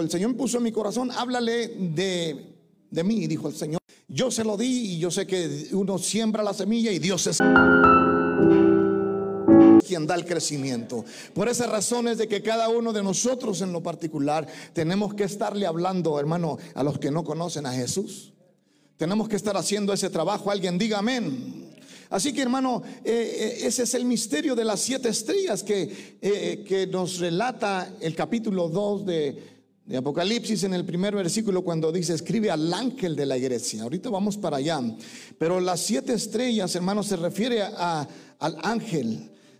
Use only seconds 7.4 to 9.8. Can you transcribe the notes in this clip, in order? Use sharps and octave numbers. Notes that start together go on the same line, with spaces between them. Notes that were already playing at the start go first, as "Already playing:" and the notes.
Already playing: F3 G#3 C4 F#6
F6
E6
A2 E3 G3
A2 E3 A3 C#4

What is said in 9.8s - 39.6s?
quien da el crecimiento. Por esas razones de que cada uno de nosotros en lo particular tenemos que estarle hablando, hermano, a los que no conocen a Jesús. Tenemos que estar haciendo ese trabajo. Alguien diga amén. Así que hermano, eh, eh, ese es el misterio de las siete estrellas que, eh, que nos relata el capítulo 2 de, de Apocalipsis en el primer versículo cuando dice, escribe al ángel de la iglesia. Ahorita vamos para allá. Pero las siete estrellas, hermanos, se refiere a, al ángel,